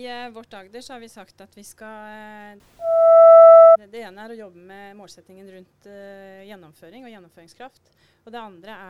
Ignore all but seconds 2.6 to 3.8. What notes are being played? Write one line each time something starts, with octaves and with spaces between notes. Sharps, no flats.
E5